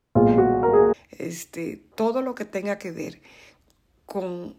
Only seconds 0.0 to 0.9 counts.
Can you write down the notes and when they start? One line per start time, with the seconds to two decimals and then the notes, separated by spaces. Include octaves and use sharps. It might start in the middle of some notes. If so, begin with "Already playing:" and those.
0.15 B1 A#2 G#3 F4
0.38 F#4
0.63 A#4
0.73 G#4